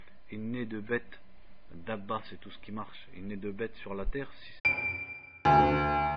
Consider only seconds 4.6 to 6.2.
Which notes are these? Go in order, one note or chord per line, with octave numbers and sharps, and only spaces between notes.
D7
D2